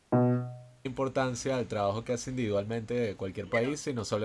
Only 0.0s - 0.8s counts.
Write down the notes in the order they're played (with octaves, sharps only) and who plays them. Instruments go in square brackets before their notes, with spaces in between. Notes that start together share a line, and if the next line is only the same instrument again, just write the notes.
[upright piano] B2